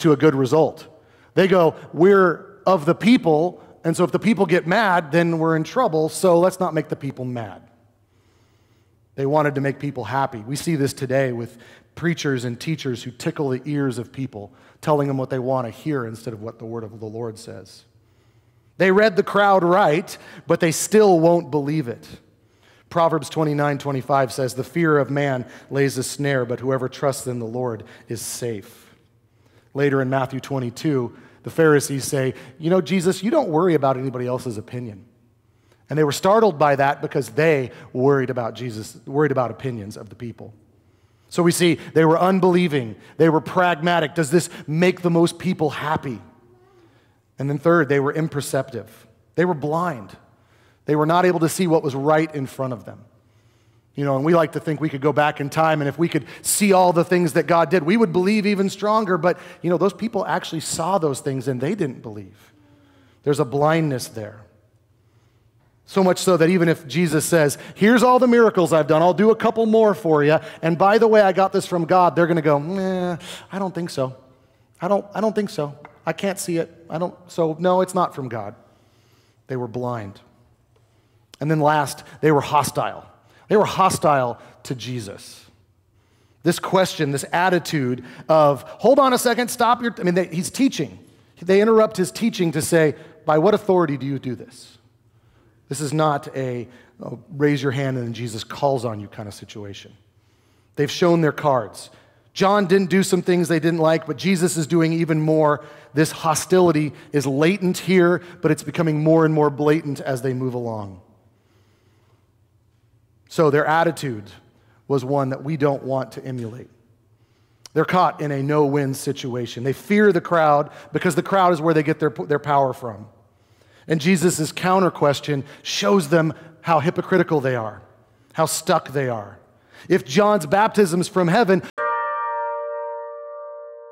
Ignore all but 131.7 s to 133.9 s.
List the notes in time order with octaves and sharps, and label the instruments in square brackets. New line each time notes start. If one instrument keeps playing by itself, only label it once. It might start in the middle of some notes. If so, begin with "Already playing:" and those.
[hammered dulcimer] A#4 C5 D5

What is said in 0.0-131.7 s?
to a good result. They go, We're of the people, and so if the people get mad, then we're in trouble, so let's not make the people mad. They wanted to make people happy. We see this today with preachers and teachers who tickle the ears of people, telling them what they want to hear instead of what the word of the Lord says. They read the crowd right, but they still won't believe it. Proverbs 29 25 says, The fear of man lays a snare, but whoever trusts in the Lord is safe. Later in Matthew 22, the Pharisees say, You know, Jesus, you don't worry about anybody else's opinion. And they were startled by that because they worried about Jesus, worried about opinions of the people. So we see they were unbelieving, they were pragmatic. Does this make the most people happy? And then, third, they were imperceptive, they were blind. They were not able to see what was right in front of them. You know, and we like to think we could go back in time and if we could see all the things that God did, we would believe even stronger. But, you know, those people actually saw those things and they didn't believe. There's a blindness there. So much so that even if Jesus says, Here's all the miracles I've done, I'll do a couple more for you. And by the way, I got this from God, they're going to go, Nah, I don't think so. I don't, I don't think so. I can't see it. I don't, so no, it's not from God. They were blind. And then last, they were hostile. They were hostile to Jesus. This question, this attitude of, hold on a second, stop your, I mean, they, he's teaching. They interrupt his teaching to say, by what authority do you do this? This is not a oh, raise your hand and then Jesus calls on you kind of situation. They've shown their cards. John didn't do some things they didn't like, but Jesus is doing even more. This hostility is latent here, but it's becoming more and more blatant as they move along. So their attitude was one that we don't want to emulate. They're caught in a no win situation. They fear the crowd because the crowd is where they get their, their power from. And Jesus' counter question shows them how hypocritical they are, how stuck they are. If John's baptism is from heaven,